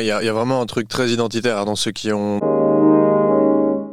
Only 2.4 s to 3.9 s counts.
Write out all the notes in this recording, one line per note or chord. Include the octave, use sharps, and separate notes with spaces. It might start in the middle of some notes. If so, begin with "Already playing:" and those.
Already playing: D#2 D#3 G#3 C#4
D#4
C#4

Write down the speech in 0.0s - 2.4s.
Il y, a, il y a vraiment un truc très identitaire dans ceux qui ont